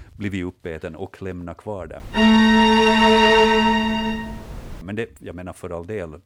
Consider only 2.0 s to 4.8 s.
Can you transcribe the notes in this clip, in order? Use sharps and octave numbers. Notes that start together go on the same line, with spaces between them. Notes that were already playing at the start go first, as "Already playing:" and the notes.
A3 A#5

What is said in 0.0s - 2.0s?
blivit uppäten och lämnat kvar där.